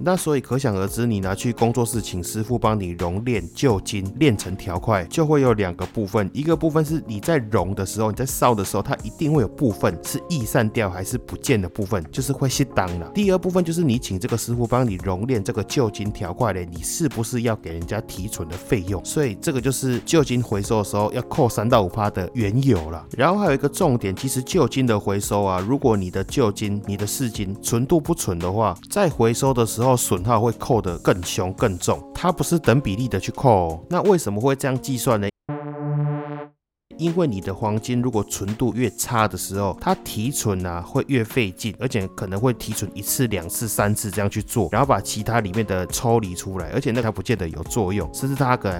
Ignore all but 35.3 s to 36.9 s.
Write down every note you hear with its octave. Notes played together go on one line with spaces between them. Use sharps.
D3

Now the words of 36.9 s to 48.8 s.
因为你的黄金如果纯度越差的时候，它提纯啊会越费劲，而且可能会提纯一次、两次、三次这样去做，然后把其他里面的抽离出来，而且那它不见得有作用，甚至它可能。